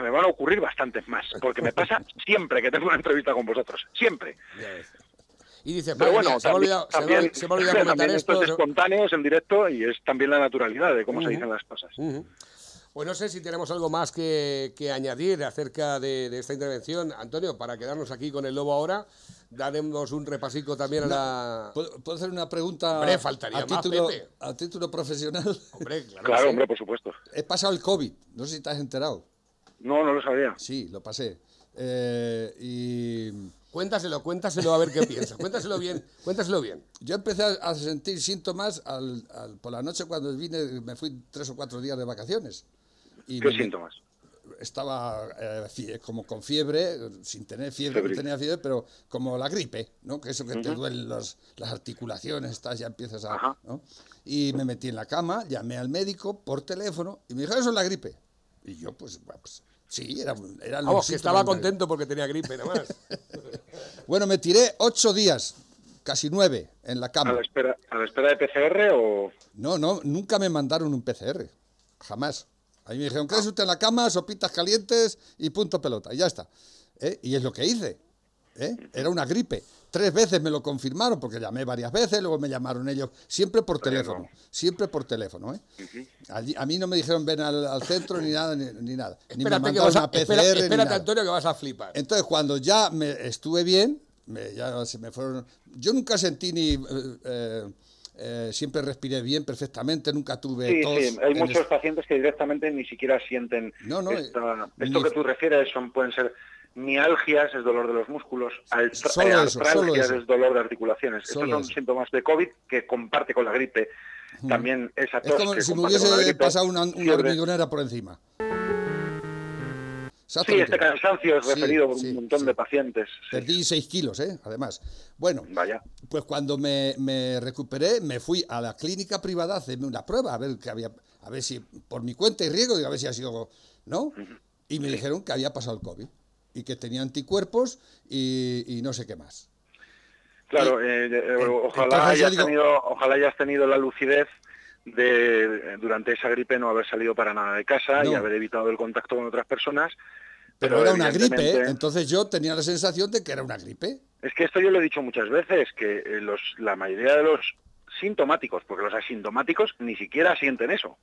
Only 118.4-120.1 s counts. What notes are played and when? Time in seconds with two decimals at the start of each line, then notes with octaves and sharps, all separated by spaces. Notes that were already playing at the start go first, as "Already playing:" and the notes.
Already playing: A3 A4
118.51 F#3 A4
118.68 G#4
118.87 D#3
119.23 D#3
119.59 C3